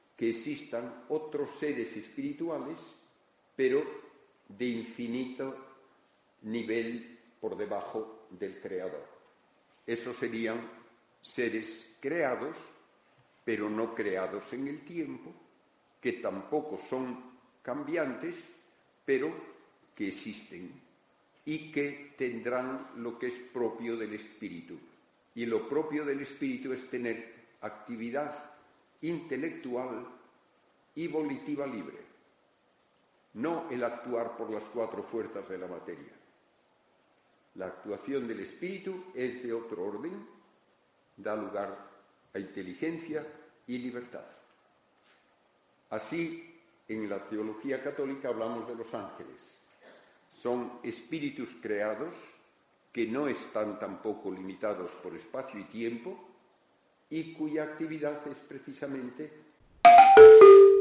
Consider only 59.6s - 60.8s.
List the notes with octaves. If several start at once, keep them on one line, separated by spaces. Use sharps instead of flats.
F5
G5
A4
G4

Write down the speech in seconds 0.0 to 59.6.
que existan otros seres espirituales, pero de infinito nivel por debajo del Creador. Esos serían seres creados, pero no creados en el tiempo, que tampoco son cambiantes, pero que existen y que tendrán lo que es propio del espíritu. Y lo propio del espíritu es tener actividad intelectual y volitiva libre, no el actuar por las cuatro fuerzas de la materia. La actuación del espíritu es de otro orden, da lugar a inteligencia y libertad. Así, en la teología católica hablamos de los ángeles. Son espíritus creados que no están tampoco limitados por espacio y tiempo, y cuya actividad es precisamente